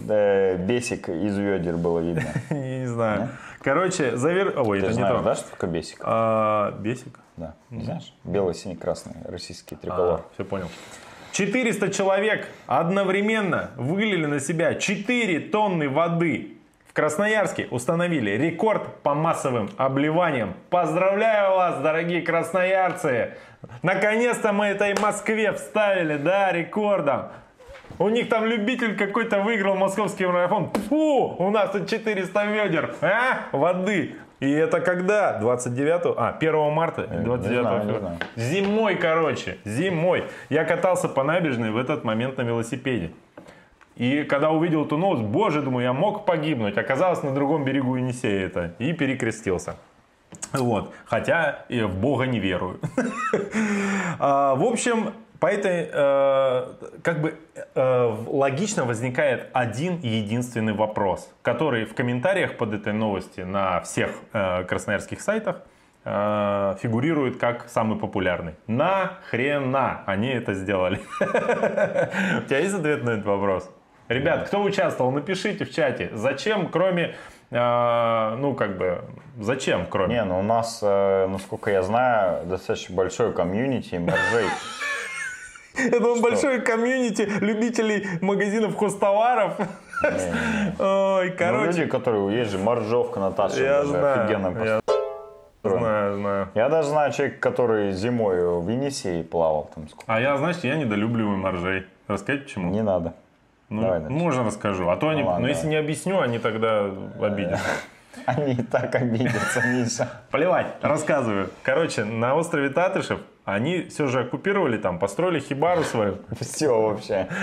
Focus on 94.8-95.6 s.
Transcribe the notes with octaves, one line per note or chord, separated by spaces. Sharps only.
G#4 A4 C5 D5 E5